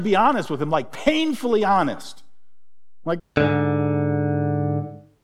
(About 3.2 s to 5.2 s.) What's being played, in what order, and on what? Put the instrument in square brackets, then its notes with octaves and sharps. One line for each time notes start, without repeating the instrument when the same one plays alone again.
[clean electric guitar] G#2 D3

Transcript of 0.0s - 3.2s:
be honest with him, like painfully honest. Like,